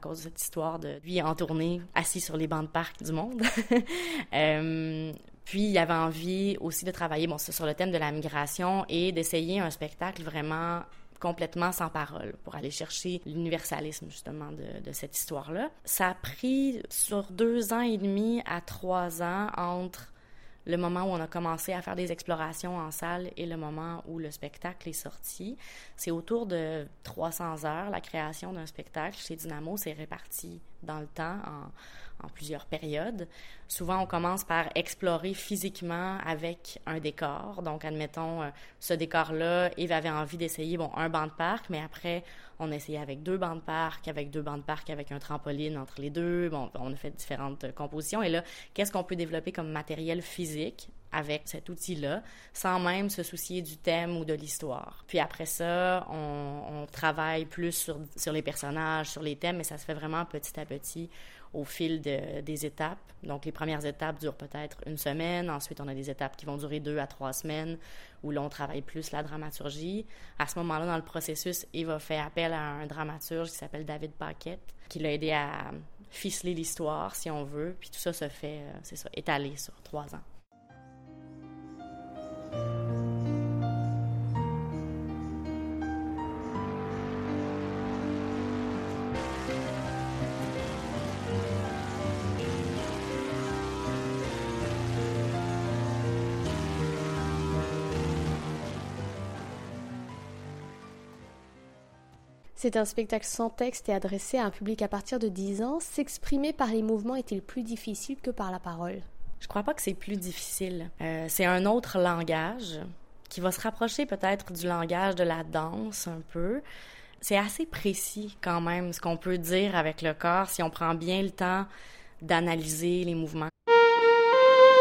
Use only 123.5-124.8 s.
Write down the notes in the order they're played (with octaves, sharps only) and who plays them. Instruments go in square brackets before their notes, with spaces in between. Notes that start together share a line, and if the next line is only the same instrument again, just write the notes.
[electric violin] A#4
A#4
C5